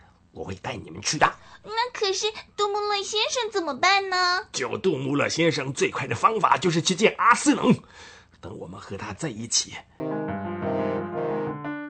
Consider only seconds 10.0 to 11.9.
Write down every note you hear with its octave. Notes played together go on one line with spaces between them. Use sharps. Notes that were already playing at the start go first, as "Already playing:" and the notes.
Already playing: C3 D#3
G#3
G2
F3
G2 C3 D#3
G#3
F3
C3 D#3 F4
G#3
D3
D4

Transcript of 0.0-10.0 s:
我会带你们去的。那可是杜穆勒先生怎么办呢？救杜穆勒先生最快的方法就是去见阿斯能。等我们和他在一起，